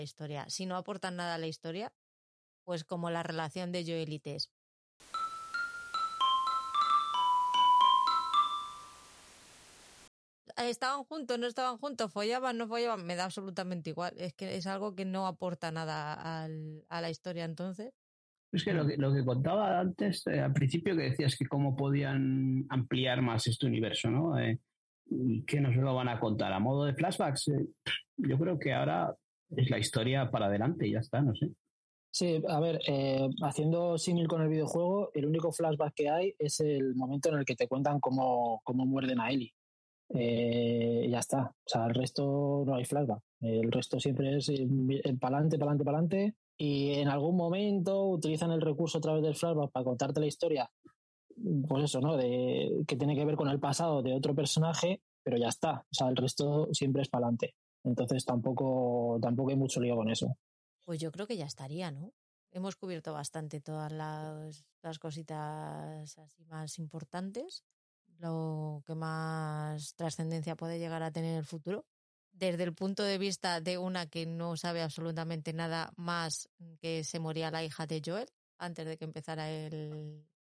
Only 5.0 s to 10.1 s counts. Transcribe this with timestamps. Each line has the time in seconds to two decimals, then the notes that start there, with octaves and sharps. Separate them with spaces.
5.14 E6
5.54 F6
5.94 E6
6.21 C6
6.47 E6
6.74 D6
6.81 E6
6.90 D6
7.14 B5
7.54 B5
7.81 C6
8.07 E6
8.34 D6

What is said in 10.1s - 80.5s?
Estaban juntos, no estaban juntos, follaban, no follaban, me da absolutamente igual. Es que es algo que no aporta nada a la historia entonces. Es que lo que, lo que contaba antes, eh, al principio, que decías que cómo podían ampliar más este universo, ¿no? Eh, y que nos lo van a contar a modo de flashbacks. Eh, yo creo que ahora es la historia para adelante y ya está, no sé. Sí, a ver, haciendo símil con el videojuego, el único flashback que hay es el momento en el que te cuentan cómo, cómo muerden a Ellie. y ya está. O sea, el resto no hay flashback. El resto siempre es el pa'lante, pa'lante, pa'lante y en algún momento utilizan el recurso a través del flashback para contarte la historia, pues eso, ¿no? De, que tiene que ver con el pasado de otro personaje, pero ya está. O sea, el resto siempre es para adelante. Entonces tampoco, tampoco hay mucho lío con eso. Pues yo creo que ya estaría, ¿no? Hemos cubierto bastante todas las, las cositas así más importantes, lo que más trascendencia puede llegar a tener en el futuro desde el punto de vista de una que no sabe absolutamente nada más que se moría la hija de Joel antes de que empezara el,